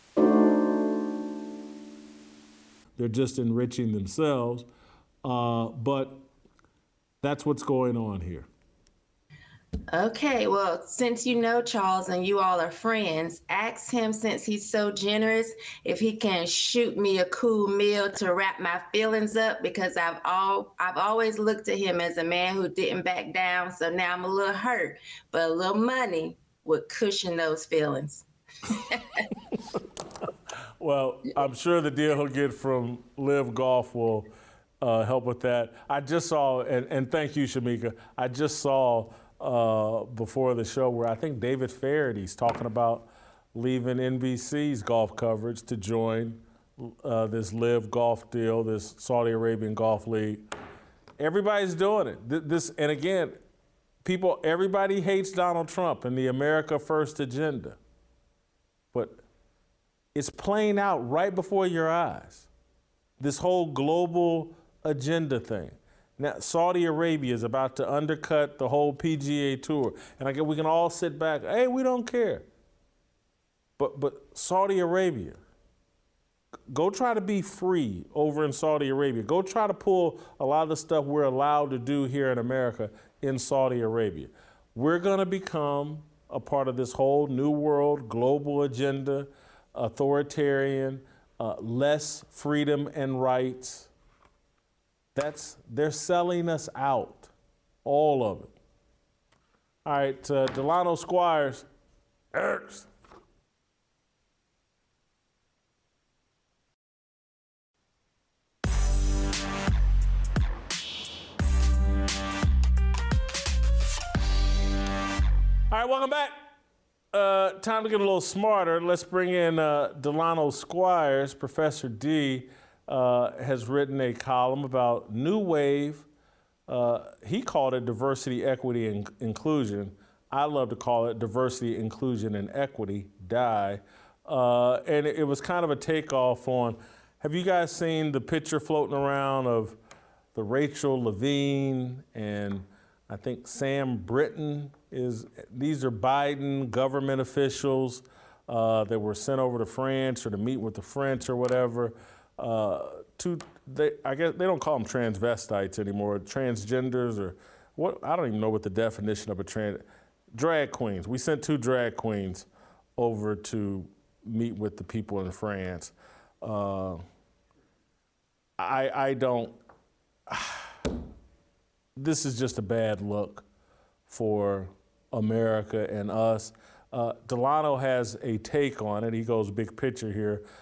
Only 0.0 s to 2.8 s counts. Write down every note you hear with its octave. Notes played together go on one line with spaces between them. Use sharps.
A3 D4 D#4 F#4 C5 D5